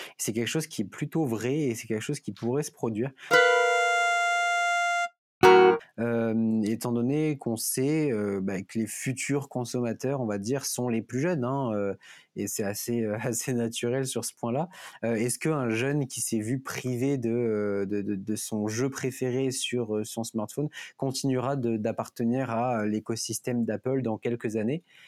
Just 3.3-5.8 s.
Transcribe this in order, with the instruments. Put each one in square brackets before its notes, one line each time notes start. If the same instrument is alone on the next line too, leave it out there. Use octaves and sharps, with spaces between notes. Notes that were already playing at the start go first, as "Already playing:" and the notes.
[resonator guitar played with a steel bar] A#4 B4 [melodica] F5
[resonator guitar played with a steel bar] F#2 A2 A#4 [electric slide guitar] F#4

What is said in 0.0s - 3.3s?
C'est quelque chose qui est plutôt vrai et c'est quelque chose qui pourrait se produire,